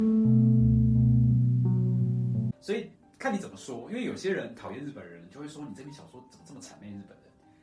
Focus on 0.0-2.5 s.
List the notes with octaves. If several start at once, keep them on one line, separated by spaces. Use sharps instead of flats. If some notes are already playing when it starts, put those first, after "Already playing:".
Already playing: A3
B2
C#2
B2
F#3
F#3
A2
A2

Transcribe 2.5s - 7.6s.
所以看你怎么说，因为有些人讨厌日本人，就会说你这篇小说怎么这么谄媚日本人？